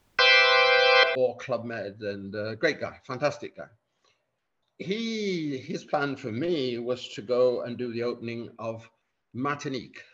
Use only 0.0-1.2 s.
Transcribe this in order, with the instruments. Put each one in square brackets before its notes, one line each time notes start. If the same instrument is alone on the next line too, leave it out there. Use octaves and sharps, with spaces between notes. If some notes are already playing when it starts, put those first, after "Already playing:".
[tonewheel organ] B4 C5 E5 G5 C6 D6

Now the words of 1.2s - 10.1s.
all Club Med, and uh, great guy, fantastic guy. He his plan for me was to go and do the opening of Martinique.